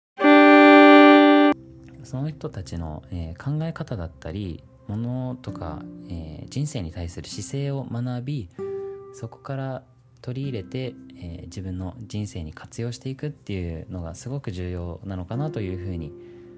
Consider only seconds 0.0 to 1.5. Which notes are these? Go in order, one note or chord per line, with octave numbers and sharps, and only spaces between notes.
D4 G4